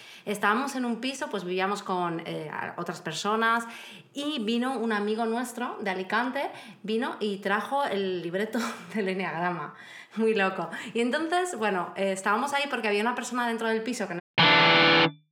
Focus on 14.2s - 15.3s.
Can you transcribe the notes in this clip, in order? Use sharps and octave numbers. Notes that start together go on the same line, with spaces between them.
E3 D4